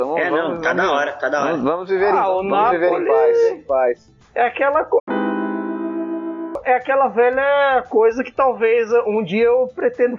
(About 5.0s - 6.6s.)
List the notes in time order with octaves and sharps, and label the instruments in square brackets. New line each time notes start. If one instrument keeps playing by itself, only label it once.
[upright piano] G#3 C4 D#4 G4 B4 [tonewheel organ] E4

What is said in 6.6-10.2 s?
é aquela velha coisa que talvez um dia eu pretendo